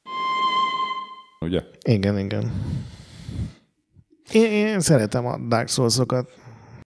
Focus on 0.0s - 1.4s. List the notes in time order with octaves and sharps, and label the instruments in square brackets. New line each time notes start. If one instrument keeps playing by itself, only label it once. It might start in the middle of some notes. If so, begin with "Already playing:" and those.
[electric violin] C6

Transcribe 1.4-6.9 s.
ugye? igen. igen. Én, én szeretem a Dark Souls-okat.